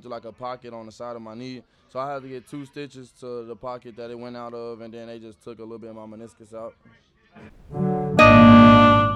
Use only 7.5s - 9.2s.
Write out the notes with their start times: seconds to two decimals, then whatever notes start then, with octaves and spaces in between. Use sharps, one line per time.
7.72 D3 F#3
8.19 G#1 A#2 A#3 D4 D#5